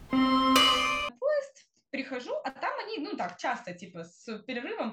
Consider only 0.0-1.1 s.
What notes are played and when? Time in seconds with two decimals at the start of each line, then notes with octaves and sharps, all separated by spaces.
0.13 C4 C6
0.56 D5 D#6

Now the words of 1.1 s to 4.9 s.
поезд, прихожу, а там они, ну так, часто, типа, с перерывом